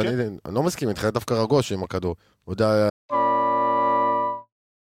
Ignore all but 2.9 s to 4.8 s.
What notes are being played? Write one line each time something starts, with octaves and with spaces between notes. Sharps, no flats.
A#2 C#4 D5 B5